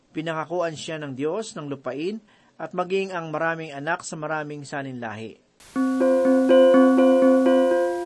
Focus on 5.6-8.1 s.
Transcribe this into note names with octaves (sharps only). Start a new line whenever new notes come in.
C4
F4 C5
C4
F4 C5
C4
F4 C5
C4
F4 C5
F4